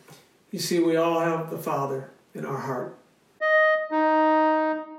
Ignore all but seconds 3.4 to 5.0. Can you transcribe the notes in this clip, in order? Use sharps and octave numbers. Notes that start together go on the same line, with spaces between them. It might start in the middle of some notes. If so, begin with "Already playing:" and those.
D#5
D#4